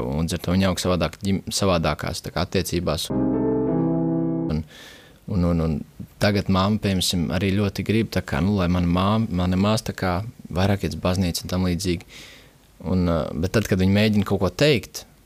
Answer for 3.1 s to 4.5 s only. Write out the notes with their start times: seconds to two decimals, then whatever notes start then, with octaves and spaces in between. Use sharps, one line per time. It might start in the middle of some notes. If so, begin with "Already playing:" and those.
Already playing: C2 C3 D#3 G#3 C5
3.33 A4
3.66 C3 E3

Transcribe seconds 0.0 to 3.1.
Un ar to viņa auga savādāk, savādākās kā, attiecībās.